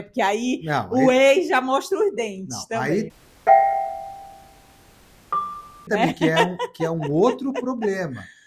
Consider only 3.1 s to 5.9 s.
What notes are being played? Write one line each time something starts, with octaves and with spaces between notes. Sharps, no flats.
D#5 E5 F#5 G5
D6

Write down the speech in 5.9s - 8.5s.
também que é, um, que é um outro problema.